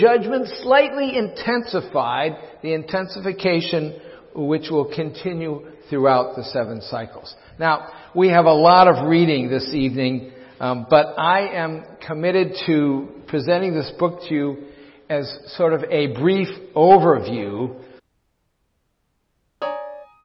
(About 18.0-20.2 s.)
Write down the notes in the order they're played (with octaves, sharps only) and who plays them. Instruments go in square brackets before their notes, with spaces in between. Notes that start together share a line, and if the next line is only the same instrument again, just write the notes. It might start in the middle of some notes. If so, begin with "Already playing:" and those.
[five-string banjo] C#5 D5 [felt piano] G#5 A#5 D#6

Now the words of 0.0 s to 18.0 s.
judgment slightly intensified, the intensification which will continue throughout the seven cycles. Now, we have a lot of reading this evening, um, but I am committed to presenting this book to you as sort of a brief overview,